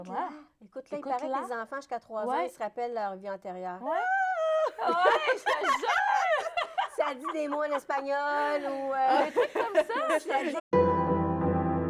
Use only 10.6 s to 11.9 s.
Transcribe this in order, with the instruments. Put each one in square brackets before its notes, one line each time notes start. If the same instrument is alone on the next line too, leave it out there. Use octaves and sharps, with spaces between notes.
[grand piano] F2 E3 G3 C4 [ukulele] B4
[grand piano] F2 E3 G3 C4
F2 E3 G3 C4
E3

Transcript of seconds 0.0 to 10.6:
comment? Écoute-la. Il paraît Écoute-la. que les enfants jusqu'à 3 ans, ils se rappellent leur vie antérieure. Ouais! ouais, je te jure! Ça dit des mots en espagnol ou. Euh, Comme ça, je te dit, jure!